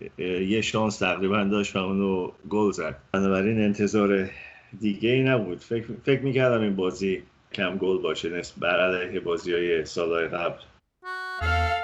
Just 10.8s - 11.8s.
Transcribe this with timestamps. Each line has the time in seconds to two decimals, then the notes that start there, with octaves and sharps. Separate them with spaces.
11.05 F#4
11.41 E2 A4 F5